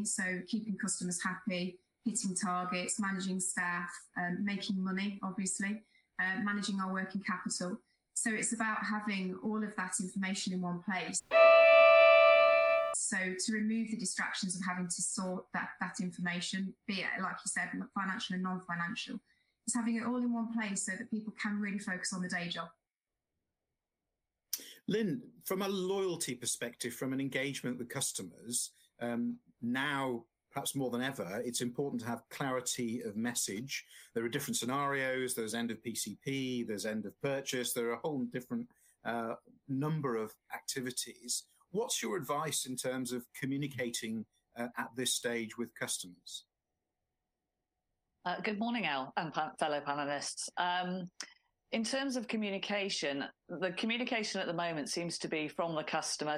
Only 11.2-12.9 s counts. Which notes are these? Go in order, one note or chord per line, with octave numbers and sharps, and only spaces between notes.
D5 E5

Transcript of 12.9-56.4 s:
So to remove the distractions of having to sort that, that information, be it, like you said, financial and non-financial, is having it all in one place so that people can really focus on the day job. Lynn, from a loyalty perspective, from an engagement with customers, um, now perhaps more than ever, it's important to have clarity of message. There are different scenarios. There's end of PCP, there's end of purchase. There are a whole different uh, number of activities. What's your advice in terms of communicating uh, at this stage with customers? Uh, good morning, Al and fellow panelists. Um, in terms of communication, the communication at the moment seems to be from the customer